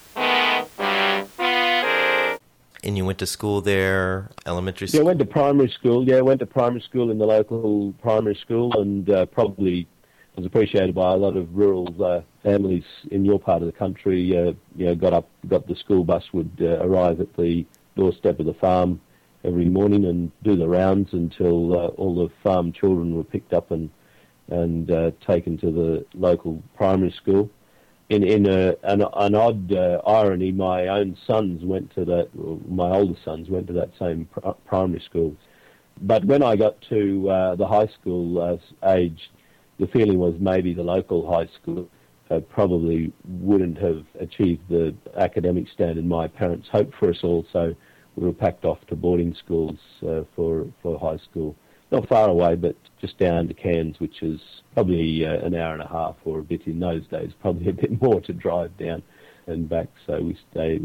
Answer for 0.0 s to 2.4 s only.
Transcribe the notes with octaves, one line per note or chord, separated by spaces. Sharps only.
D#3 G#3 A3 B3
G2 C3 F#3 G3
B3 F4
F2 D4 G#4 A#4 C5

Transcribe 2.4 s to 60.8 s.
And you went to school there, elementary school? Yeah, I went to primary school. Yeah, I went to primary school in the local primary school and uh, probably was appreciated by a lot of rural uh, families in your part of the country. Uh, you know, got up, got the school bus would uh, arrive at the doorstep of the farm every morning and do the rounds until uh, all the farm children were picked up and and uh, taken to the local primary school. In in a, an, an odd uh, irony, my own sons went to that. My older sons went to that same pr- primary school. But when I got to uh, the high school uh, age, the feeling was maybe the local high school uh, probably wouldn't have achieved the academic standard my parents hoped for us all. So we were packed off to boarding schools uh, for for high school, not far away, but just down to Cairns, which is probably uh, an hour and a half or a bit in those days, probably a bit more to drive down and back. So we stayed,